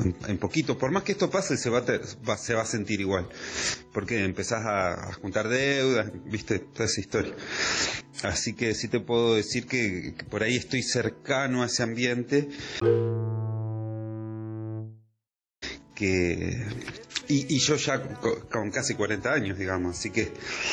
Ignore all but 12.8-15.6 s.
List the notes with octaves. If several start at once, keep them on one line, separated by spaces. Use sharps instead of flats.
A2 F4 G#4 A#4